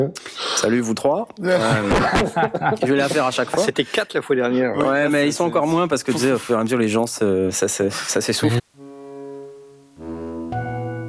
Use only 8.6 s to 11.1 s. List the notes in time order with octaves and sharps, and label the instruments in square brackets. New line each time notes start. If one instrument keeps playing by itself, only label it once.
[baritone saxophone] C#3
E2
[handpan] A#2 F#5 [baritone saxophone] E3